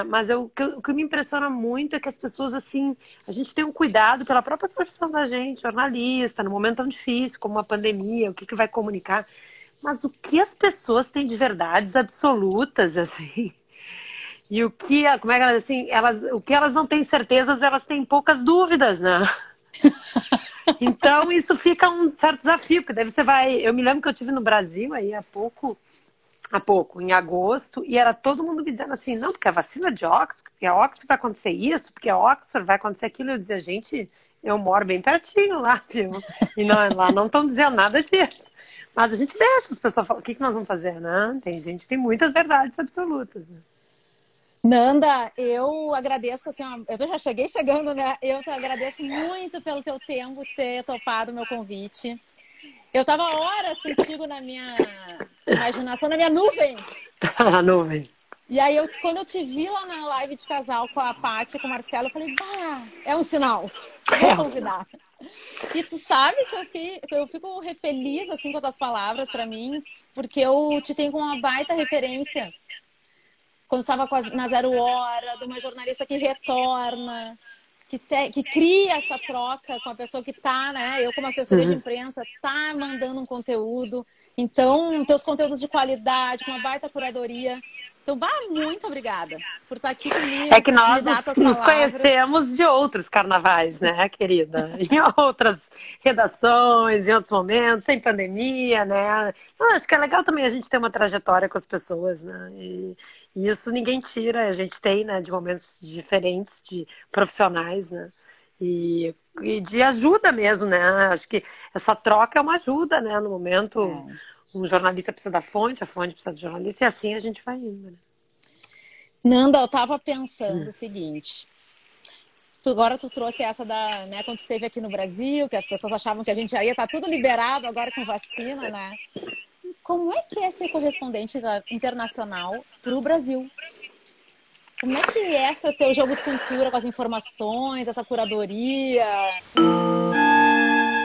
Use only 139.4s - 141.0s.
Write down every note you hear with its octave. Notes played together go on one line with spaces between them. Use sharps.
F3 A#3 E4
D4 G#5 A5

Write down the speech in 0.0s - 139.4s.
Mas eu, o, que, me impressiona muito é que as pessoas, assim, a gente tem um cuidado pela própria profissão da gente, jornalista, no momento tão difícil como uma pandemia, o que, que vai comunicar. Mas o que as pessoas têm de verdades absolutas, assim, e o que, como é que elas, assim, elas, o que elas não têm certezas, elas têm poucas dúvidas, né? Então isso fica um certo desafio, porque daí você vai. Eu me lembro que eu tive no Brasil aí há pouco, há pouco, em agosto, e era todo mundo me dizendo assim, não, porque a vacina de Oxford, porque a Oxford vai acontecer isso, porque a Oxford vai acontecer aquilo. Eu dizia, gente, eu moro bem pertinho lá, viu? E não, lá não estão dizendo nada disso. Mas a gente deixa as pessoas falar, o que, que nós vamos fazer, né? Tem gente, tem muitas verdades absolutas. Né? Nanda, eu agradeço, assim, eu já cheguei chegando, né? Eu te agradeço muito pelo teu tempo ter topado o meu convite. Eu tava horas contigo na minha imaginação, na minha nuvem. Na nuvem. E aí, eu, quando eu te vi lá na live de casal com a Paty com o Marcelo, eu falei, bah, é um sinal. Vou convidar. E tu sabe que eu fico, eu fico feliz, assim, com as tuas palavras para mim, porque eu te tenho como uma baita referência quando estava na Zero Hora, de uma jornalista que retorna, que, te, que cria essa troca com a pessoa que está, né? Eu, como assessoria uhum. de imprensa, tá mandando um conteúdo. Então, teus conteúdos de qualidade, com uma baita curadoria. Então, bah, muito obrigada por estar tá aqui comigo. É que nós nos, nos conhecemos de outros carnavais, né, querida? em outras redações, em outros momentos, sem pandemia, né? Então, acho que é legal também a gente ter uma trajetória com as pessoas, né? E, e isso ninguém tira, a gente tem, né, de momentos diferentes, de profissionais, né? E, e de ajuda mesmo, né? Acho que essa troca é uma ajuda, né? No momento, é. um jornalista precisa da fonte, a fonte precisa do jornalista, e assim a gente vai indo, né? Nanda, eu tava pensando hum. o seguinte. Tu, agora tu trouxe essa da, né, quando tu esteve aqui no Brasil, que as pessoas achavam que a gente já ia estar tá tudo liberado agora com vacina, né? Como é que é ser correspondente internacional para o Brasil? Como é que é esse teu jogo de cintura com as informações, essa curadoria?